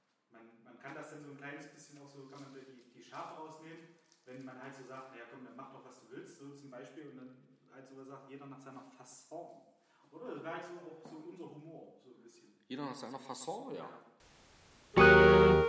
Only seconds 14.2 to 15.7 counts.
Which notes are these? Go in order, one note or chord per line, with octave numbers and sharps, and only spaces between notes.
D#2 F#3 G4 G#4 A#4 C#6 D#6 F#6